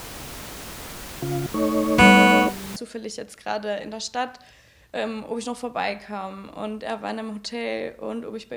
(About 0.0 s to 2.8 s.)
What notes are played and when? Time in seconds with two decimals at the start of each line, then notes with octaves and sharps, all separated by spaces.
1.22 C#3 F4
1.54 A3 D#4 C#5
1.98 G3 B3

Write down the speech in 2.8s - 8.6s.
zufällig jetzt gerade in der Stadt, ähm, ob ich noch vorbeikam und er war in einem Hotel und ob ich bei